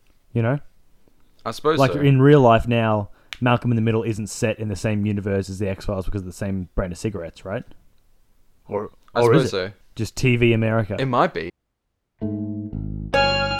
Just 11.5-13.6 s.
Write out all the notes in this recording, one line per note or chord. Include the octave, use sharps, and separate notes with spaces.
G#2 A3
G#1
G1 C#5 G#5 F6